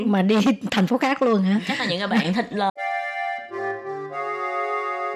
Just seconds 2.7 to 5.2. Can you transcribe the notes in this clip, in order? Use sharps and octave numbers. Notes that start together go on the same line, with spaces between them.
D5 F5 G5
A2 F4 G4
D3 G4
F#4 G#4 C#5 F5